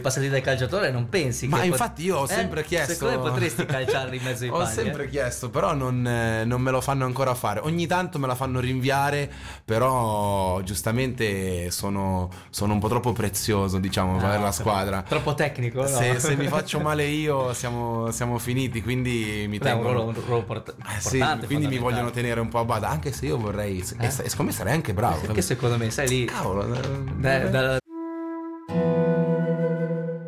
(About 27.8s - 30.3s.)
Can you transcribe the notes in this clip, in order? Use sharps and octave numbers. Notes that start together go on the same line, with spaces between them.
E4
E3 F3 B3 B4